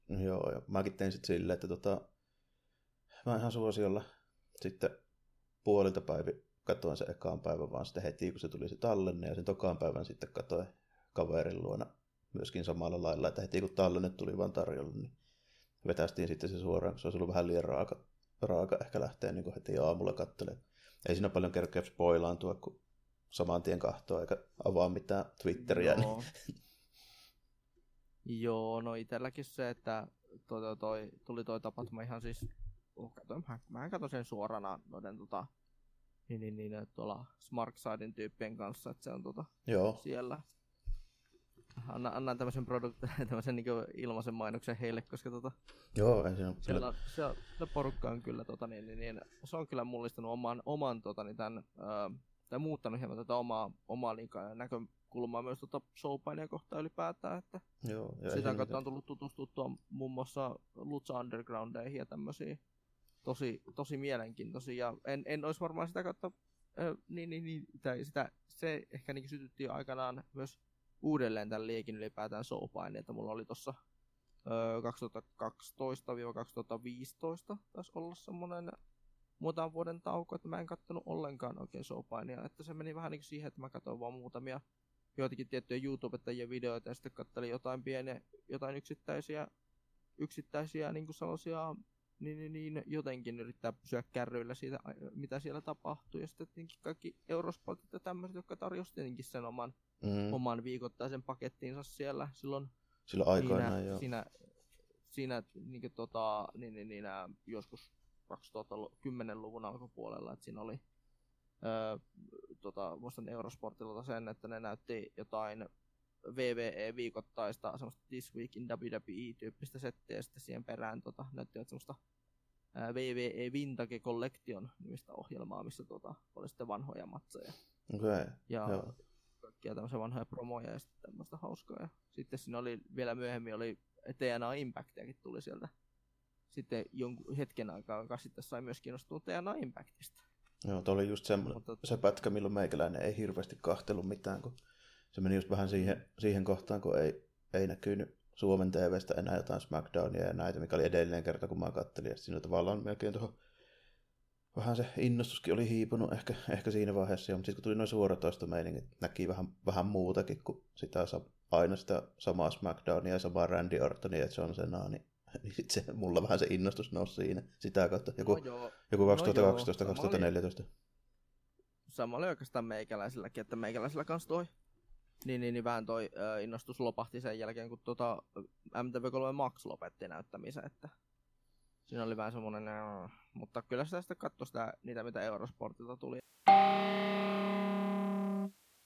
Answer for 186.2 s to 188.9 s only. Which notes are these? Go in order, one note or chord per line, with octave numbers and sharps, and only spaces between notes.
G3 G4 D#5 G5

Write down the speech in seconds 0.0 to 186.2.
No joo, ja mäkin tein sitten silleen, että tota, mä ihan suosiolla sitten puolilta päivä katoin sen ekaan päivän vaan sitten heti, kun se tuli se tallenne, ja sen tokaan päivän sitten katoin kaverin luona myöskin samalla lailla, että heti kun tallenne tuli vaan tarjolla, niin vetästiin sitten se suoraan, kun se olisi ollut vähän liian raaka, raaka ehkä lähteä niin heti aamulla katselemaan. Ei siinä paljon kerkeä spoilaantua, kun saman tien kahtoa eikä avaa mitään Twitteriä. Joo. Niin. Joo, no itselläkin se, että toi, toi, toi, tuli toi tapahtuma ihan siis, oh, katsoin, mä, mä katsoin sen suorana noiden tota, niin, niin, niin, tuolla Smarksidein tyyppien kanssa, että se on tota, Joo. siellä. Anna, annan tämmöisen, produkt, tämmöisen niin ilmaisen mainoksen heille, koska tota, Joo, ei siinä siellä, siellä, se porukka on kyllä, tota, niin, niin, niin, se on kyllä mullistanut oman, oman tota, niin tämän, ää, tai muuttanut hieman tätä omaa, omaa liikaa näkökulmaa myös tota showpainia kohtaan ylipäätään, että Joo, ja sitä kautta on tullut tutustuttua muun muassa Lucha Undergroundeihin ja tämmöisiä tosi, tosi mielenkiintoisia, ja en, en olisi varmaan sitä kautta, äh, niin, niin, niin, tai sitä, se ehkä niin sytytti aikanaan myös uudelleen tämän liekin ylipäätään showpaini, että mulla oli tuossa 2012-2015 taisi olla semmoinen muutaman vuoden tauko, että mä en kattonut ollenkaan oikein showpainia, että se meni vähän niin kuin siihen, että mä katsoin vaan muutamia joitakin tiettyjä YouTubettajien videoita ja sitten katselin jotain pieniä, jotain yksittäisiä, yksittäisiä niin kuin sellaisia niin, niin, niin, jotenkin yrittää pysyä kärryillä siitä, mitä siellä tapahtuu. Ja sitten tietenkin kaikki Eurosportit ja tämmöiset, jotka tarjosivat tietenkin sen oman, mm. oman viikoittaisen pakettiinsa siellä silloin Silloin aikoinaan, siinä, joo. siinä, siinä niin kuin, tota, niin, niin, niin, joskus 2010-luvun alkupuolella, että siinä oli öö, tota, muistan Eurosportilta sen, että ne näytti jotain VVE-viikoittaista semmoista This Week in WWE-tyyppistä settiä, ja sitten siihen perään tota, näyttivät semmoista VVE Vintage Collection nimistä ohjelmaa, missä tota, oli sitten vanhoja matseja. Okay. Ja Joo. Kaikkia tämmöisiä vanhoja promoja ja sitten tämmöistä hauskaa. Ja sitten siinä oli vielä myöhemmin oli TNA Impactiakin tuli sieltä. Sitten jonkun hetken aikaa, joka sitten sai myös kiinnostua TNA Impactista. Joo, tuo oli just se, Mutta- se pätkä, milloin meikäläinen ei hirveästi kahtelu mitään, kun se meni just vähän siihen, siihen kohtaan, kun ei, ei näkynyt Suomen TVstä enää jotain SmackDownia ja näitä, mikä oli edellinen kerta, kun mä kattelin. Ja siinä tavallaan melkein tuohon vähän se innostuskin oli hiipunut ehkä, ehkä siinä vaiheessa, mutta sitten kun tuli noin suoratoistomeiningit, näki vähän, vähän muutakin kuin sitä aina sitä samaa SmackDownia ja samaa Randy Ortonia ja John Cenaa, niin, niin sitten se, mulla vähän se innostus nousi siinä sitä kautta. Joku, No joo, joku No 2012 joo, sama 2014 sama oli oikeastaan meikäläisilläkin, että meikäläisillä kanssa toi niin, niin, niin vähän toi ö, innostus lopahti sen jälkeen, kun tota MTV3 Max lopetti näyttämisen, että siinä oli vähän semmonen, ö, mutta kyllä sitä sitten katsoi sitä, niitä, mitä Eurosportilta tuli,